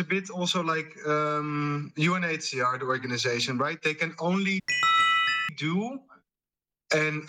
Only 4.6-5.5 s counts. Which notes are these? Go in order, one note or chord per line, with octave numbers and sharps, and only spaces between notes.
B6 D#7 F#7
E6
B6 D#7 F#7
E6
A6 E7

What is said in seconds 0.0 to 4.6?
bit also like um, UNHCR, the organization, right? They can only